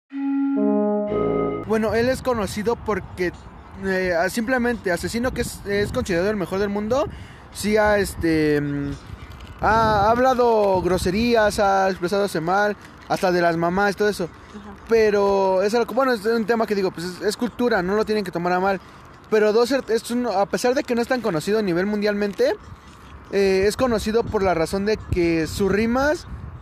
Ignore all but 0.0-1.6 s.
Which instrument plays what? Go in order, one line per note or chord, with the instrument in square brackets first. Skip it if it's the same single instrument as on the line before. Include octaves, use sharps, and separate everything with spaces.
[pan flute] C#4
[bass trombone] G#3
[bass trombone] A1 [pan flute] G#4